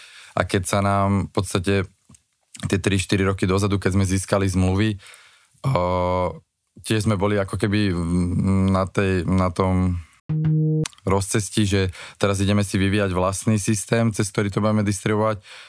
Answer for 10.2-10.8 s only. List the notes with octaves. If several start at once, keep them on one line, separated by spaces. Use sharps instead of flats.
D#3
D#3